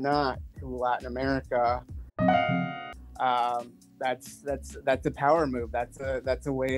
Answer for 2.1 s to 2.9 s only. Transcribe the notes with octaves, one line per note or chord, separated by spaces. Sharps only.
A#2 F#3 C4 D#5
F#5
F5
C#3 F3 C4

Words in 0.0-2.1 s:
not to Latin America,